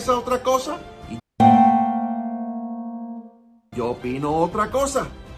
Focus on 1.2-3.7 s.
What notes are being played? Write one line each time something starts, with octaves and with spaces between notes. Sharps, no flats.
A3 A#3 C5 F#5 G5